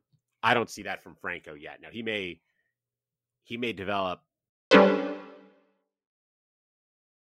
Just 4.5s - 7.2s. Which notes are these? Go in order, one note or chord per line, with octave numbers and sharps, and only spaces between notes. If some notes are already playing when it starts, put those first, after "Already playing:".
G3 C#4 D4 A4 B4 C5